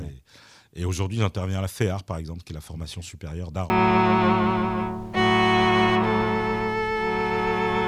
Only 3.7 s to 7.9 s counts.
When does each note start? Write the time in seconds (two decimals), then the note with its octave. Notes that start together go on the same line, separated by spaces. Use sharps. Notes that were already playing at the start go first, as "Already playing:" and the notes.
Already playing: A2 F#3
5.14 A2 F#3 F#4
6.03 A4
6.94 A2 F#3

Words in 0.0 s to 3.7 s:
Ouais. Et, et aujourd'hui, j'interviens à la FEAR, par exemple, qui est la formation supérieure d'art